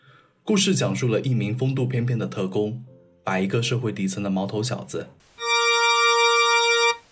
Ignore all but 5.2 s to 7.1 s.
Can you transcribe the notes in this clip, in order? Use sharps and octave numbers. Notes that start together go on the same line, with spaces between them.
A#4 D6 A#6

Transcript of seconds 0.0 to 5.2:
故事讲述了一名风度翩翩的特工，把一个社会底层的毛头小子